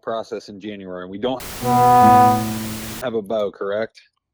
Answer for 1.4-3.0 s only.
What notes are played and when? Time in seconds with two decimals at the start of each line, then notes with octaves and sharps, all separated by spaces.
1.62 B2 B3
2.01 A2